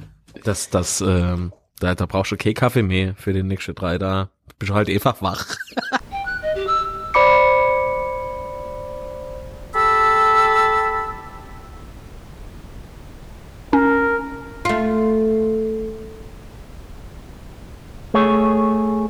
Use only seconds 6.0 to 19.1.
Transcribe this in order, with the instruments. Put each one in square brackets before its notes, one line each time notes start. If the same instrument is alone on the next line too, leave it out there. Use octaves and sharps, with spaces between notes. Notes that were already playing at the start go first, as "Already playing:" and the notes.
[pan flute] G5
F#6
D#5
G4
E6
[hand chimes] C5 D5 B5 D6 C#7
[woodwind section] G4 A4 A5 B5 E6
[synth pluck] C#4 [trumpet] A#4
[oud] A3 F4
[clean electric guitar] A3 G#4 C#5